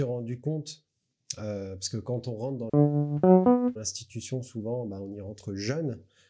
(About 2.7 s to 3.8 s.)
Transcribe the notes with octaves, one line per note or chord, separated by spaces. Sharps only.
D3
F#3
B3